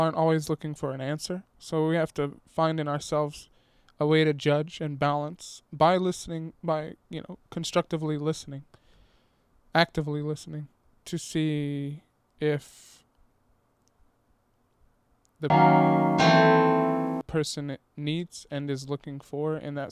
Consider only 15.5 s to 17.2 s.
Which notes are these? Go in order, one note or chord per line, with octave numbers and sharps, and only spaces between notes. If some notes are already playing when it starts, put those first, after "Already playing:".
Already playing: D#3 F#3 A#3 C#4
E3 A3 C4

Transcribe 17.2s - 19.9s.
person needs and is looking for in that